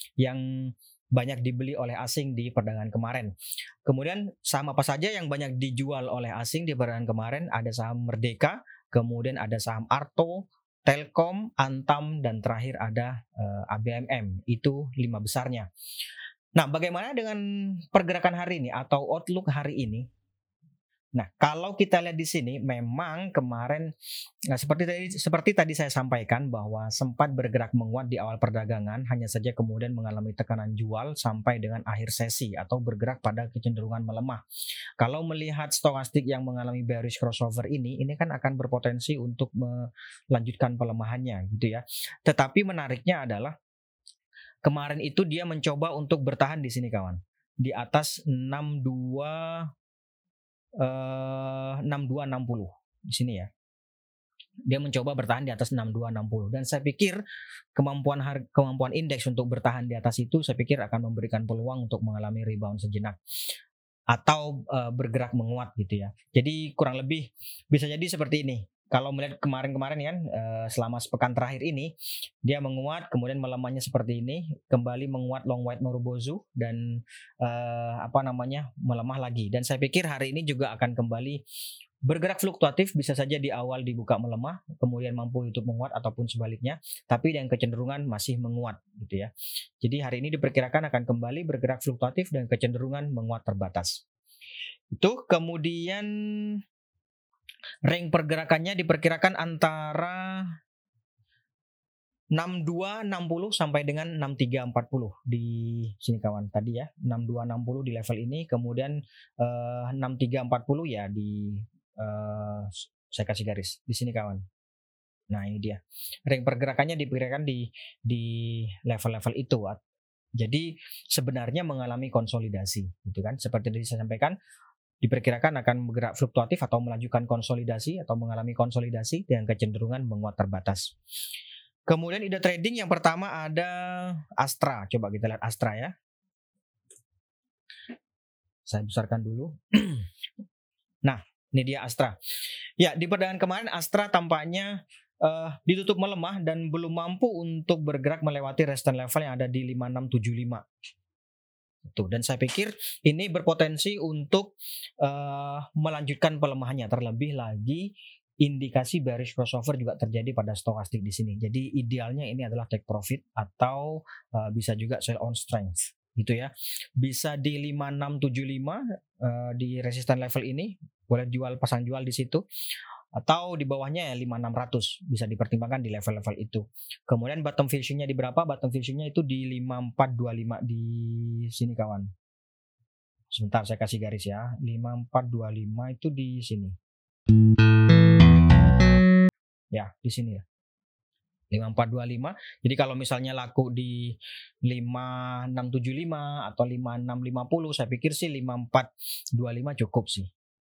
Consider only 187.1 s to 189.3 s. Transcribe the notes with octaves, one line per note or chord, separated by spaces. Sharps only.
A2
A2
E3
E2
B1
F#3